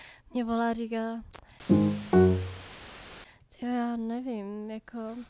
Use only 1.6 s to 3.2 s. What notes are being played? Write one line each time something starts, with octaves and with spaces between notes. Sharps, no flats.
G#2 D#3 G#3
F#2 F#4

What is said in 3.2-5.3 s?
jo, já nevím, jako,